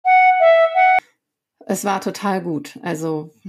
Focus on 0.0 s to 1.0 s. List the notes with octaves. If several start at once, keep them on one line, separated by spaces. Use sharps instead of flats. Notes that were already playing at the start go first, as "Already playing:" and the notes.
F#5
E5
F#5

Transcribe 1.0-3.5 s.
es war total gut. Also